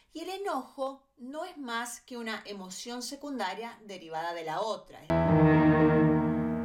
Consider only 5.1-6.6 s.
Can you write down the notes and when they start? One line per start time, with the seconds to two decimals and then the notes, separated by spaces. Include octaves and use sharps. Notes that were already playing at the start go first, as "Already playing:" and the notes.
Already playing: E2 E4
5.27 E2 D#3
5.54 A#3
5.80 A#3